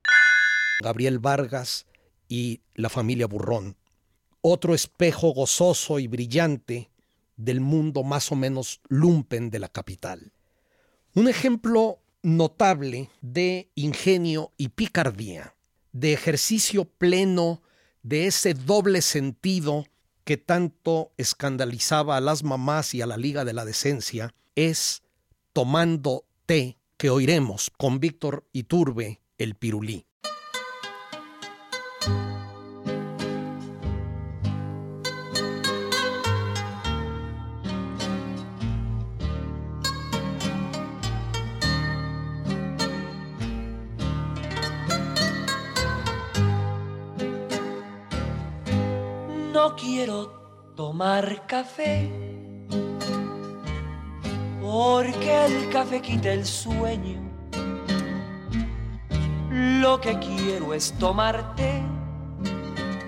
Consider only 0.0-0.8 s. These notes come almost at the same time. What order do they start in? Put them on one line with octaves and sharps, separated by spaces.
A6 F#6 C7 G#6